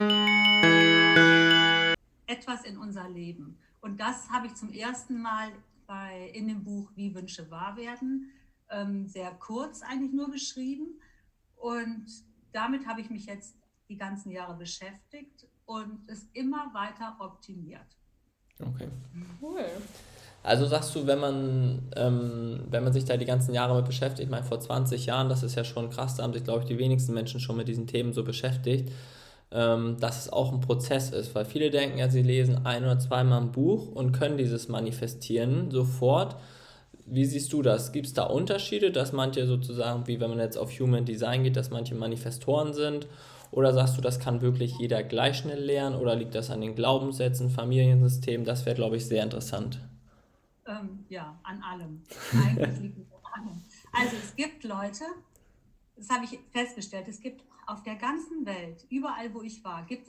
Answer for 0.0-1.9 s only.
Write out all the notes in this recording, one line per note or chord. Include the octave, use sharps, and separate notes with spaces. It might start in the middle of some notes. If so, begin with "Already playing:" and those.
Already playing: G#3
F#7
C#7
F#7
E3 G#6
C#7
G#6
E3 F#6
F#7
F#7
F#7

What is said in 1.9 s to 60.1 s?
etwas in unser Leben. Und das habe ich zum ersten Mal bei, in dem Buch Wie Wünsche wahr werden ähm, sehr kurz eigentlich nur geschrieben. Und damit habe ich mich jetzt die ganzen Jahre beschäftigt und es immer weiter optimiert. Okay. Cool. Also sagst du, wenn man, ähm, wenn man sich da die ganzen Jahre mit beschäftigt, ich meine vor 20 Jahren, das ist ja schon krass, da haben sich, glaube ich, die wenigsten Menschen schon mit diesen Themen so beschäftigt, ähm, dass es auch ein Prozess ist, weil viele denken ja, sie lesen ein oder zweimal ein Buch und können dieses manifestieren sofort wie siehst du das? Gibt es da Unterschiede, dass manche sozusagen, wie wenn man jetzt auf Human Design geht, dass manche Manifestoren sind? Oder sagst du, das kann wirklich jeder gleich schnell lernen? Oder liegt das an den Glaubenssätzen, Familiensystemen? Das wäre, glaube ich, sehr interessant. Ähm, ja, an allem. Eigentlich liegt es an allem. Also es gibt Leute, das habe ich festgestellt, es gibt auf der ganzen Welt, überall wo ich war, gibt